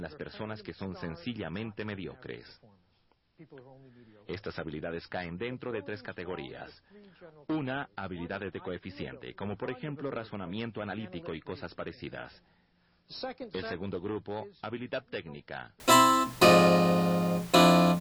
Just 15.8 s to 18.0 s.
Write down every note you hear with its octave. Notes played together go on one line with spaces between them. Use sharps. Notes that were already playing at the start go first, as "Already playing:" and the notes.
C4 E4 E5 A5 B5 C6
F2 G#2 F3 D5 D#5
F2 F3 D4 E4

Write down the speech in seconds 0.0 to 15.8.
las personas que son sencillamente mediocres. Estas habilidades caen dentro de tres categorías. Una, habilidades de coeficiente, como por ejemplo razonamiento analítico y cosas parecidas. El segundo grupo, habilidad técnica,